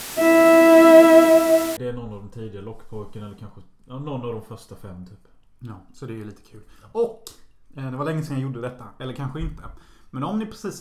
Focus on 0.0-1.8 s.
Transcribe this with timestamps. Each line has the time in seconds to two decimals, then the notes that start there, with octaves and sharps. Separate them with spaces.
0.19 E4 E5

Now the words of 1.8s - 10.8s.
det är någon av de tidiga Lockpojken eller kanske ja, någon av de första fem typ. Ja, så det är ju lite kul. Och! eh, Det var länge sedan jag gjorde detta. Eller kanske inte. Men om ni precis